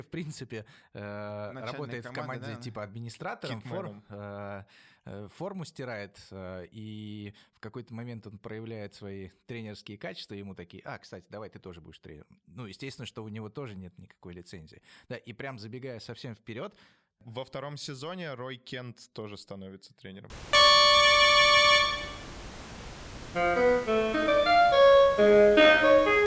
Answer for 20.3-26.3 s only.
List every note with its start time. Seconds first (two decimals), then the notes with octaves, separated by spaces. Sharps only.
20.53 D5 C#6
23.35 F3
23.56 B3
23.86 A3
24.14 D#4
24.28 D5
24.46 F5
24.72 C#5
25.18 G#3
25.57 D#4
25.83 C#5
26.06 G#4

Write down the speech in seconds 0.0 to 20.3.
в принципе, э, работает команды, в команде да? типа администратором, фор, э, э, форму стирает, э, и в какой-то момент он проявляет свои тренерские качества, ему такие, а, кстати, давай ты тоже будешь тренером. Ну, естественно, что у него тоже нет никакой лицензии. Да, и прям забегая совсем вперед, во втором сезоне Рой Кент тоже становится тренером.